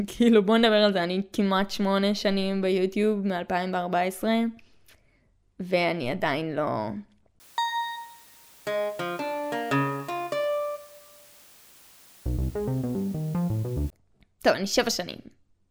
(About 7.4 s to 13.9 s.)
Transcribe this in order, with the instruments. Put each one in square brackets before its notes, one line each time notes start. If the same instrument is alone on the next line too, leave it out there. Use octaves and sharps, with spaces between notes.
[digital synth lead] A#5
[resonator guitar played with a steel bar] G#3
F3
D4
A#3
C#3
F4
D5
[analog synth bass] B1
C2
G#3
C3
B2
G2
D#3
F3
A2
B2
D2